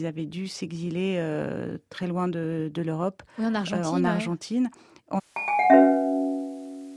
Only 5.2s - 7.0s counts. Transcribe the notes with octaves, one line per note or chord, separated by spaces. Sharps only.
A5
G#5
F#5
C#4 F#4 B4 E5